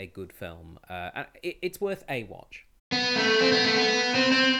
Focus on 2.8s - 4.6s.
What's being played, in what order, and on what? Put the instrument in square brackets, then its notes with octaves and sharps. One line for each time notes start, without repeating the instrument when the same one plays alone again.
[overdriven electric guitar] B3
A3
C4
B3
A3
B3
C4
C4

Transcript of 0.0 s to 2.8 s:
a good film. Uh, and it, it's worth a watch.